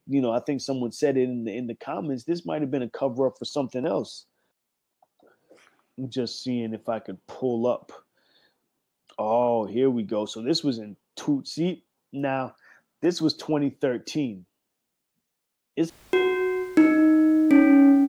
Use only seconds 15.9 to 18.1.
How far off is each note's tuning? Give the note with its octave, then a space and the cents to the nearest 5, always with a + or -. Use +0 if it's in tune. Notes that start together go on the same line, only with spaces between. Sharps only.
F#4 -5
D#4 +10
C#4 +10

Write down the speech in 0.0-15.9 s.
you know, I think someone said it in the in the comments, this might have been a cover up for something else. I'm just seeing if I could pull up. Oh, here we go. So this was in Tutsi. Now, this was 2013. This